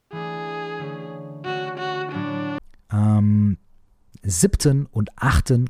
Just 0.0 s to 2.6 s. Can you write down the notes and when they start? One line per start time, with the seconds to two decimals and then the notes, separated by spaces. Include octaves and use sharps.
0.12 E3 A3 D4 G#4
0.79 D3 A3 C#4
1.45 D3 A3 C#4 F#4
1.78 F#4
2.12 A2 F#3 C#4 D4 F#4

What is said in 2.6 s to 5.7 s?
ähm, 7. und 8.